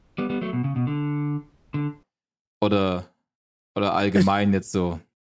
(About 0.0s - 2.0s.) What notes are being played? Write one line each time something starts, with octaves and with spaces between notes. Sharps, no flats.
G3 B3
G3 B3
F#3 A3
B2
C#3
B2
D3
D3